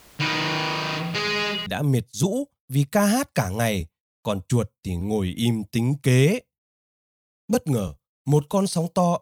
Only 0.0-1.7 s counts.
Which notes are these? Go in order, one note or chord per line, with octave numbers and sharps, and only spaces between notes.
D#3 B4
G#3 G#4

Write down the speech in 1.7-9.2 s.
đã mệt rũ vì ca hát cả ngày, còn chuột thì ngồi im tính kế. Bất ngờ, một con sóng to